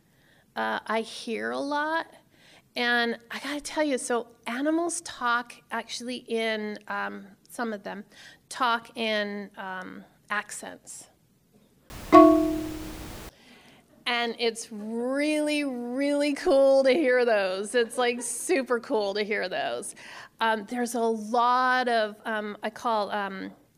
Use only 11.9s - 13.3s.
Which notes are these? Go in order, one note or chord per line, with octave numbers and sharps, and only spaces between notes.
D#4 F4 E5 F5 C#6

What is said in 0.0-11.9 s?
Uh, I hear a lot. And I gotta tell you, so animals talk actually in, um, some of them talk in um, accents.